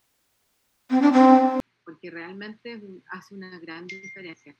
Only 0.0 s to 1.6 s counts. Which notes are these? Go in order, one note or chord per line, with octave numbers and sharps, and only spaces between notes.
C4
D4
C4